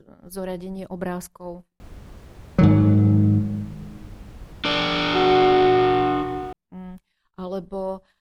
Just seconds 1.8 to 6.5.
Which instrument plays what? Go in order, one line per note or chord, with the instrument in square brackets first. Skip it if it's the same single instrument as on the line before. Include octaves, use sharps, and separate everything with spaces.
[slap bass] G#2 D#3 F#3
[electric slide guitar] D4 A#4 D5
[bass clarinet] F#4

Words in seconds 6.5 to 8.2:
mm, alebo